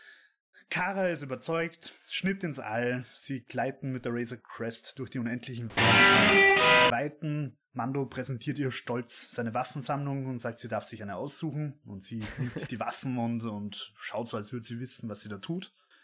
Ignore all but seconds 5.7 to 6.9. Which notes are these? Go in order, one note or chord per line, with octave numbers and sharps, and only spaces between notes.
G2 A#2
G3 B3
F#2 G#3
G4
D#4 B4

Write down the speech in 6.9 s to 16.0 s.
Weiten. Mando präsentiert ihr stolz seine Waffensammlung und sagt, sie darf sich eine aussuchen. Und sie nimmt die Waffen und, und schaut so, als würde sie wissen, was sie da tut.